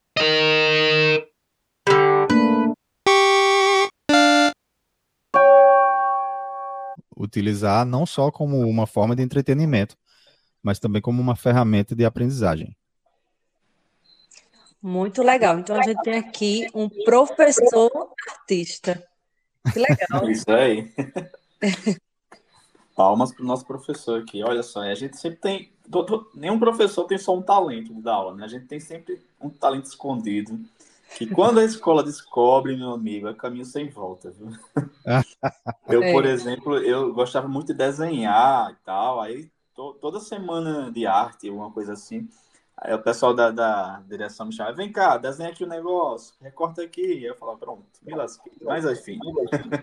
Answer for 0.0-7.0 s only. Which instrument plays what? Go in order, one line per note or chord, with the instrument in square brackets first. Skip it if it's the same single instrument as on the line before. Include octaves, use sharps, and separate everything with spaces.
[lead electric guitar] A#4 D#5
[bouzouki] D3 G3
[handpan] A3 A#3 D4 [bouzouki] B4
[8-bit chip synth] G4 C#6
D4 F5
[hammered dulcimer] C#5 G5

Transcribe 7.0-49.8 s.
utilizar não só como uma forma de entretenimento, mas também como uma ferramenta de aprendizagem. Muito legal. Então a gente tem aqui um professor artista. Que legal. Isso aí. Palmas para o nosso professor aqui. Olha só, a gente sempre tem. nenhum professor tem só um talento de dar aula, né? A gente tem sempre um talento escondido. Que quando a escola descobre, meu amigo, é caminho sem volta, viu? eu, por é. exemplo, eu gostava muito de desenhar e tal. Aí to, toda semana de arte, alguma coisa assim Aí o pessoal da, da direção me chama, vem cá, desenha aqui o negócio, recorta aqui. E eu falo, pronto, me lasquei. Mas enfim,